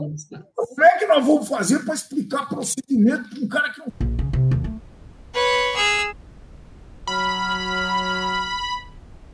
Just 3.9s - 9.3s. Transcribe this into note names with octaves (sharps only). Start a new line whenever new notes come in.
A#1
C#3
C3
D#2
A3
B4 C#5
G#4 E6
F#3 B5 F6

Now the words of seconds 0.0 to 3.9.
Aí, como é que nós vamos fazer para explicar procedimento para um cara que não